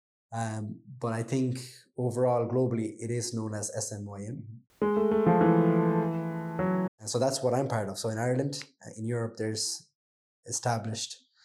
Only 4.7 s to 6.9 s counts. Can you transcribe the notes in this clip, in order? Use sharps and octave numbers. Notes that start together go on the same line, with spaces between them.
G#3
A3
A3
F3
E3
F#3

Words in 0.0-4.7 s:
Um, but I think overall globally it is known as SMYM.